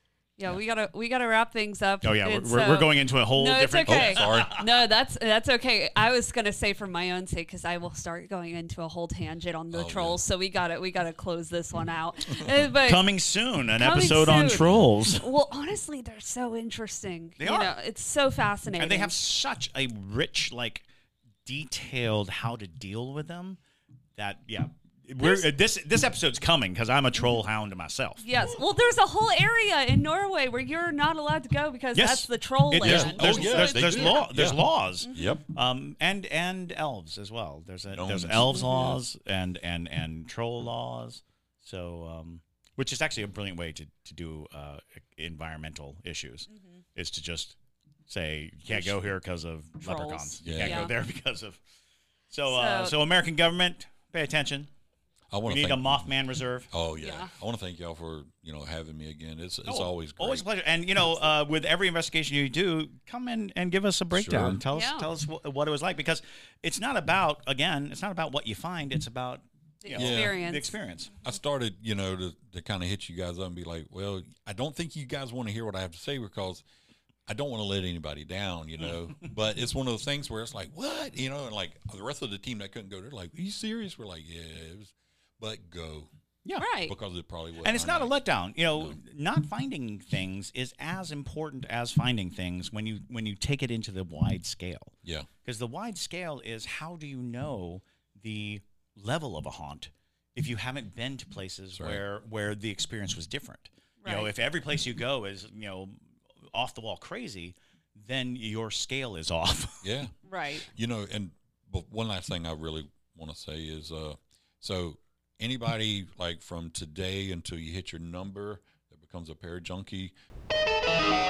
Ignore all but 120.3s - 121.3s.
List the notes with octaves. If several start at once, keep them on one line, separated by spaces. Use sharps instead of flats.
D#5
A4
B4 E5
D#4 G#4
C#5 F#5